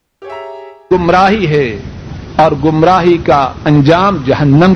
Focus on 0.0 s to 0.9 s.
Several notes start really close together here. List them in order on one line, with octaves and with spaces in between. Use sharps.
G4 C#5 G#4 E5 A#5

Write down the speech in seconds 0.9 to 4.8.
گمراہی ہے اور گمراہی کا انجام جہنم